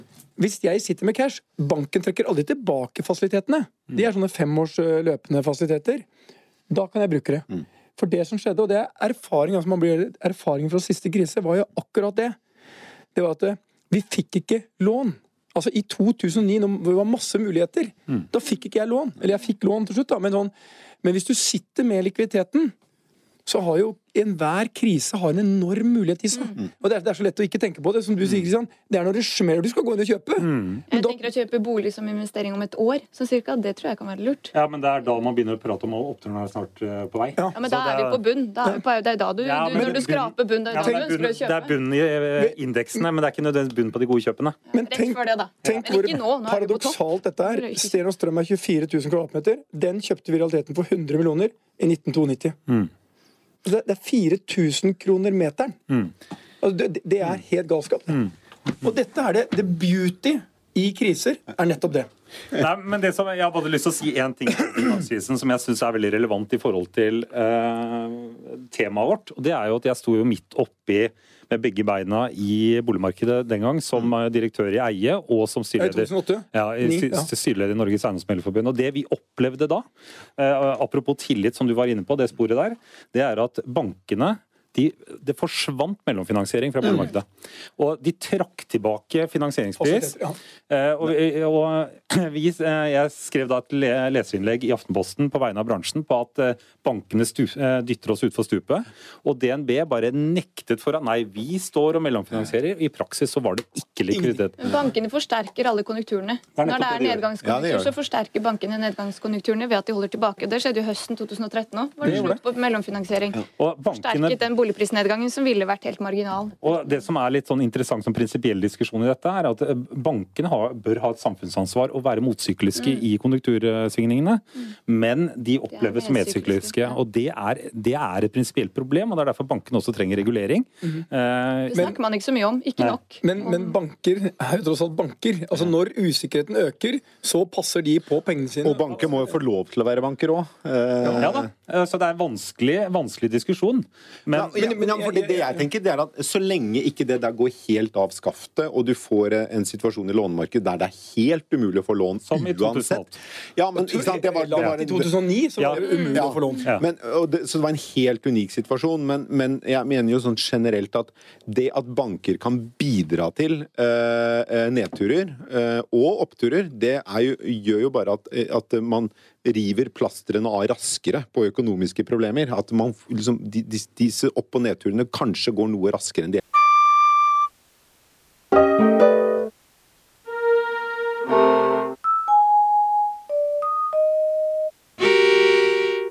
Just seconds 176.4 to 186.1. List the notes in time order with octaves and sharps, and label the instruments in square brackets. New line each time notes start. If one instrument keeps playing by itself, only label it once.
[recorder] D6
[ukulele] C#4 [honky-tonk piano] G4 D#5
[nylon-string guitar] A3 A#4 G5
[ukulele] B4 D5
[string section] A#4
[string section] C3 [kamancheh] A3 A#4
[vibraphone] E6
G#5
D5
D#6
D#5
[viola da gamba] F#4 G4 A#4